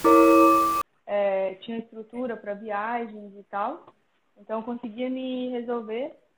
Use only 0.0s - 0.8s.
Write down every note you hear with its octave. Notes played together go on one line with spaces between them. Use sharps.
E4 A#4 C#5 D6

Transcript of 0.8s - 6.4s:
é, tinha estrutura para viagens e tal. Então conseguia me resolver.